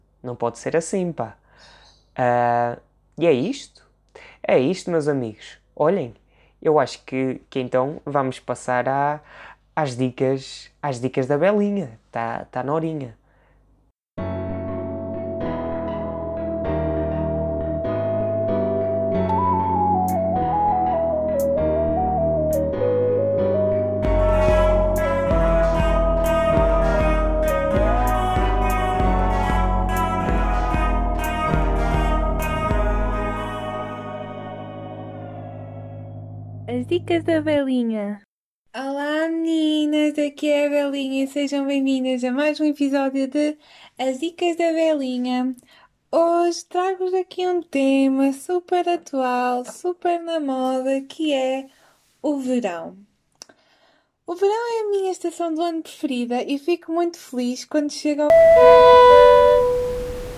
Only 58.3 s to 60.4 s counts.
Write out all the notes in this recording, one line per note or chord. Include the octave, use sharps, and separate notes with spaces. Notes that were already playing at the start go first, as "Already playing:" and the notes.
Already playing: E5
B4
D5